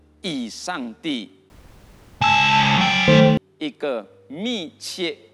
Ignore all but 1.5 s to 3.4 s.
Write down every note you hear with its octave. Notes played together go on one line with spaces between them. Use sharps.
C#2 G#5 A5 E6
F#3 G5
D#3 A3 C5